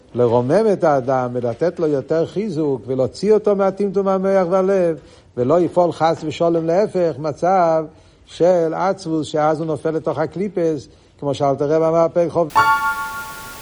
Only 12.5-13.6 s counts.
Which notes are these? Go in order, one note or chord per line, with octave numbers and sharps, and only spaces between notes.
A5 C#6 F6